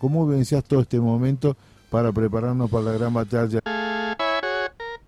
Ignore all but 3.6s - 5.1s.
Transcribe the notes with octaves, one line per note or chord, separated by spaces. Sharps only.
A3 G#4 F5
E4 C#5 E5 G#5 B5
F#4 G#4 C#5
A#4